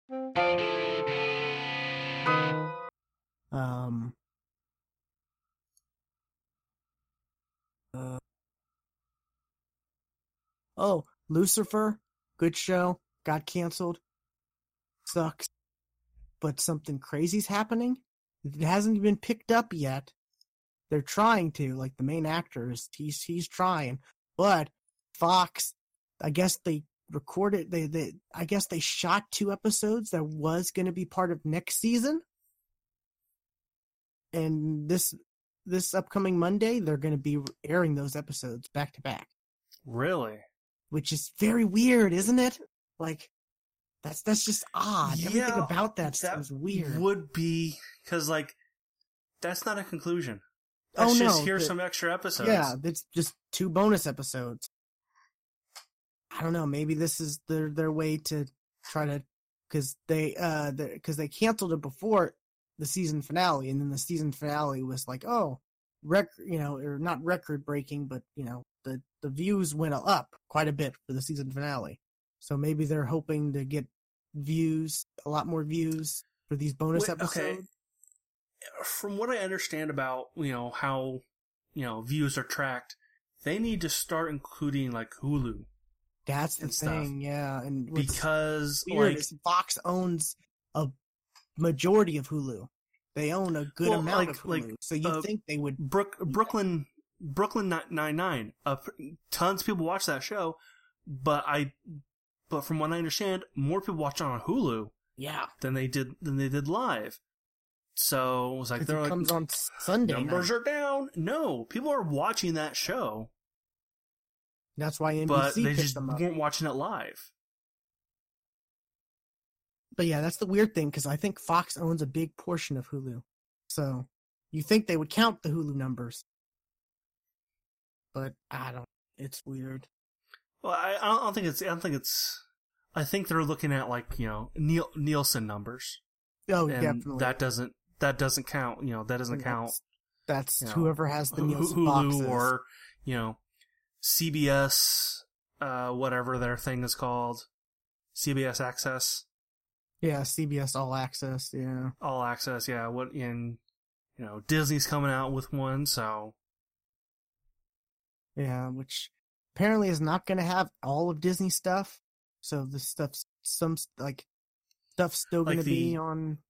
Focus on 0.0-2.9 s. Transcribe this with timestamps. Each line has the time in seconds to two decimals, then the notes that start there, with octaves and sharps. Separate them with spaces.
0.11 C4
0.36 E2 F3 D5 F5
0.59 D3 E4 A4
1.07 C#3 B3
2.26 D#3 B4 D#6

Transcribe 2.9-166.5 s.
Um. Uh, oh, Lucifer, good show, got canceled. Sucks. But something crazy's happening. It hasn't been picked up yet. They're trying to, like the main actor is he's he's trying, but Fox, I guess they recorded they they I guess they shot two episodes that was going to be part of next season, and this this upcoming Monday they're going to be airing those episodes back to back, Really? which is very weird, isn't it? Like that's that's just odd. Everything about that, that weird. Would be because like that's not a conclusion. That's Oh, just no, here's the- some extra episodes. Yeah, it's just two bonus episodes. I don't know. Maybe this is their their way to try to because they uh because they canceled it before the season finale, and then the season finale was like, oh, record, you know, or not record breaking, but you know, the the views went up quite a bit for the season finale. So maybe they're hoping to get views, a lot more views for these bonus Wait, okay. episodes. From what I understand about you know how you know views are tracked, they need to start including like Hulu That's the thing, yeah. And because weird like Fox owns a majority of Hulu. They own a good Well, amount like- of Hulu. like, so you uh, think they would Brook, Brooklyn Brooklyn Nine Nine. Uh, tons of people watch that show, but I but from what I understand, more people watch it on Hulu Yeah. than they did than they did live. So it was like 'cause they're it like comes on Sunday. numbers night. are down. No, people are watching that show, That's why NBC but they picked just them up. weren't watching it live. But yeah, that's the weird thing because I think Fox owns a big portion of Hulu. So you think they would count the Hulu numbers. But I don't. It's weird. Well, I, I don't think it's. I don't think it's. I think they're looking at like you know Niel, Nielsen numbers, Oh, and definitely. that doesn't that doesn't count. You know that doesn't And count. That's, that's you know, whoever has the Nielsen Hulu boxes. or you know CBS, uh, whatever their thing is called, CBS Access, yeah, CBS All Access. Yeah. All Access. Yeah, what in you know Disney's coming out with one, so Yeah, which apparently is not going to have all of Disney stuff. So the stuff's some like stuff's still going to be on.